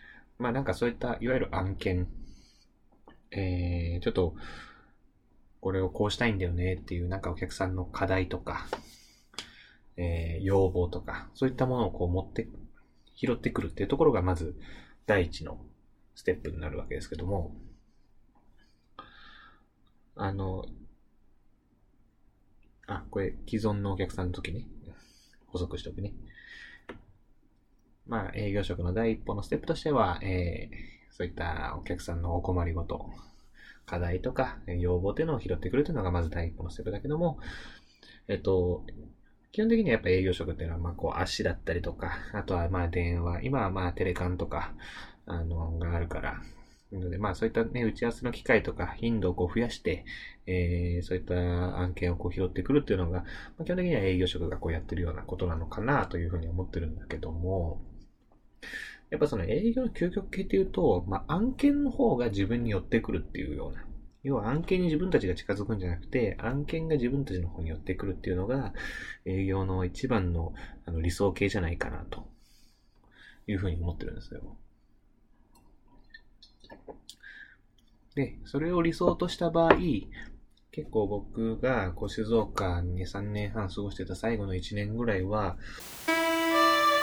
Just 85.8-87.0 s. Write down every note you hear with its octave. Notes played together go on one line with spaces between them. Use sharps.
E4
D5